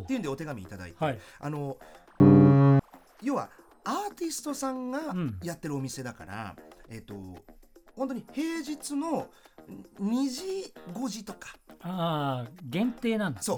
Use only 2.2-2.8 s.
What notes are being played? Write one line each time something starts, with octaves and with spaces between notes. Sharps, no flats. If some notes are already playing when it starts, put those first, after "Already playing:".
Already playing: G2 C#3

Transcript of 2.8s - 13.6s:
要はアーティストさんがん。やってるお店だから、えっ、と本当に平日の 2時5時とか。ああ限定なんですね。